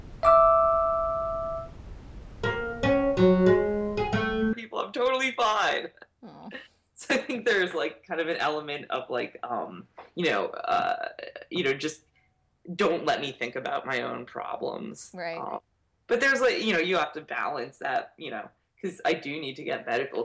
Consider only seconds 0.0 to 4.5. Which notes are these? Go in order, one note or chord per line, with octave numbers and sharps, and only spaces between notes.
E5 D6 E6
A#3
C#4
F#3
G#3
G#4
A3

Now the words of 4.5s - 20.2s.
people. I'm totally fine. Aww. So I think there's like kind of an element of like, um, you know, uh, you know, just don't let me think about my own problems. Right. Um, but there's like, you know, you have to balance that, you know, because I do need to get medical